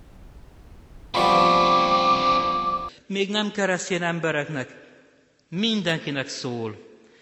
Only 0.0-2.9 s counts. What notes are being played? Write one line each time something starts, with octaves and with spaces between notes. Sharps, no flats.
F3 G3 B3 C4 D4 B5 C#6 D6